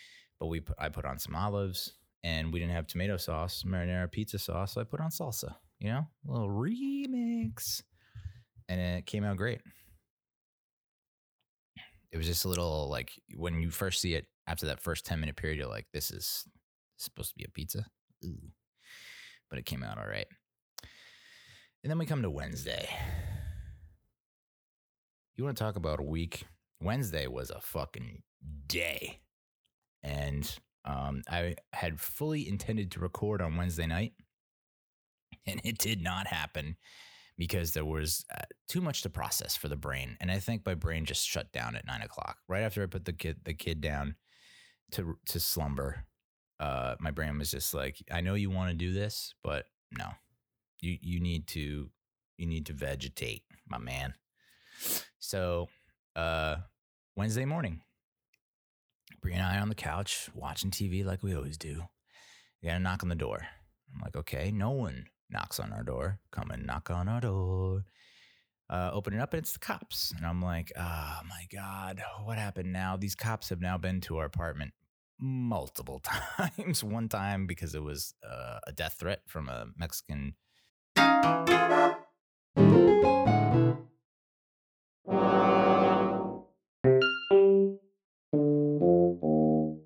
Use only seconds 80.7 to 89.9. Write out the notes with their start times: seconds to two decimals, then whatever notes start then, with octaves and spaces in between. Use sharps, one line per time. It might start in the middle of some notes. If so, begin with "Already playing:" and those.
80.96 C#4 D#4 F5
81.23 E3
81.47 F4 G#4 A4
81.69 D4 F4 E5
82.57 A2 D#3 G3 A3 C#4
82.72 C4 F4 A4 A#4
82.87 G#4
83.01 F#2 C#4 C5 G#5
83.25 A2 D3 G#3 F#5
83.51 B2 D3 E4
85.08 A1 G2 A#2 D#3 F#3
86.84 C3
87.02 F6
87.31 G3
88.33 D3
88.81 F2
89.22 D#2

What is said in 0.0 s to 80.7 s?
But we put, I put on some olives and we didn't have tomato sauce, marinara pizza sauce, so I put on salsa, you know, a little remix. And it came out great. It was just a little like when you first see it after that first 10 minute period, you're like, this is supposed to be a pizza. Ooh. But it came out all right. And then we come to Wednesday. You want to talk about a week? Wednesday was a fucking day. And um, I had fully intended to record on Wednesday night, and it did not happen because there was uh, too much to process for the brain. And I think my brain just shut down at nine o'clock. Right after I put the kid the kid down to to slumber, uh, my brain was just like, I know you want to do this, but no, you you need to you need to vegetate, my man. So uh, Wednesday morning, Bree and I on the couch watching TV like we always do. We got a knock on the door. I'm like, okay, no one knocks on our door. Come and knock on our door. Uh, open it up and it's the cops. And I'm like, oh my God, what happened now? These cops have now been to our apartment multiple times. One time because it was uh, a death threat from a Mexican